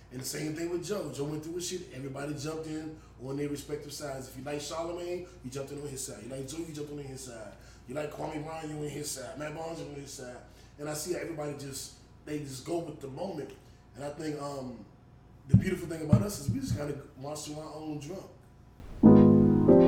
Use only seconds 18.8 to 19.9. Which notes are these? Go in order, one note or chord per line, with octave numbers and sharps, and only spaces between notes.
G#2 D#3 G#3 B3 F4
F3 C4 G4 D5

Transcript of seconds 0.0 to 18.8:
And the same thing with Joe. Joe went through his shit. Everybody jumped in on their respective sides. If you like Charlemagne, you jumped in on his side. You like Joe, you jumped on his side. You like Kwame Brown, you on his side. Matt Barnes, you on his side. And I see how everybody just they just go with the moment. And I think um, the beautiful thing about us is we just kind of march to our own drum.